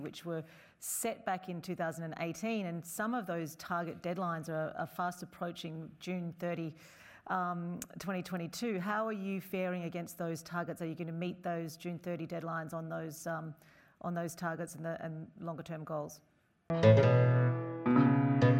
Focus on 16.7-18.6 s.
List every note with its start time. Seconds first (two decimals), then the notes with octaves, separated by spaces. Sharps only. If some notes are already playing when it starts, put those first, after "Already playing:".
Already playing: E3
16.83 A2
16.97 C#3
17.03 B2
17.86 B2
17.96 C#3
18.06 B2
18.42 B2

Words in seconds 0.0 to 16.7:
which were set back in 2018. And some of those target deadlines are, are fast approaching June 30. Um, 2022. How are you faring against those targets? Are you going to meet those June 30 deadlines on those um, on those targets and, the, and longer term goals?